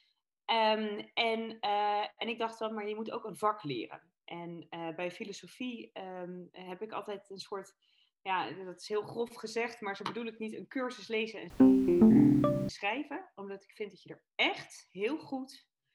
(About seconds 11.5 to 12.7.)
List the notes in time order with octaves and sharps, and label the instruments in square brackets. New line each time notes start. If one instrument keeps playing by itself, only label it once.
[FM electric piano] G3 [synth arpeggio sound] C4
[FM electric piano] F3
[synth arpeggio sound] A3
[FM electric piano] C3
D3
[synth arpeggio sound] D5